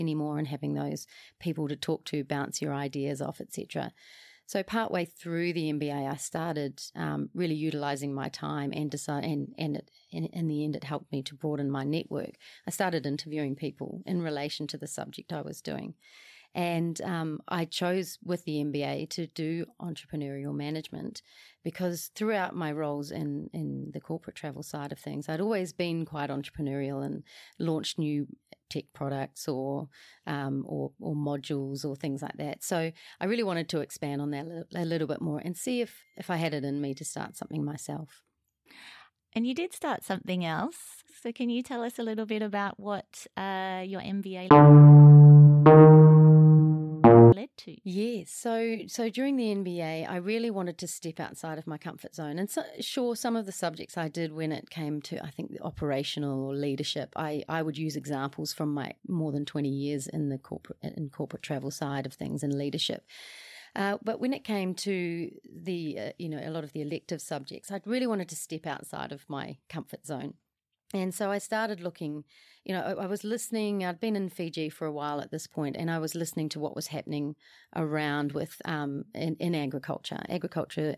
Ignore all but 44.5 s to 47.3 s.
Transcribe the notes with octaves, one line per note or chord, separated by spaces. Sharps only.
D3
D#3
A#2